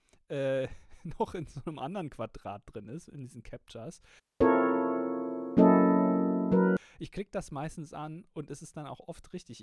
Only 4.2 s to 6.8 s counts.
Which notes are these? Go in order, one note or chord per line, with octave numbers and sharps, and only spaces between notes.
C4 E4 F4 A4 A#4 C#5
F#3 A#3 C#4 E4 A4 D#5
F#3 A#4 B4